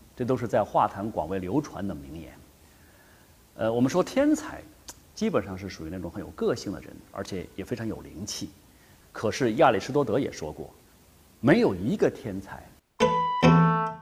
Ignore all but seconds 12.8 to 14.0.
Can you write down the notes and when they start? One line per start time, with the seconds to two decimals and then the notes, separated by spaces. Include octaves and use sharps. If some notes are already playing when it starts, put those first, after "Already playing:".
13.01 A3 B4 B5
13.43 E2 A3 C4 F#4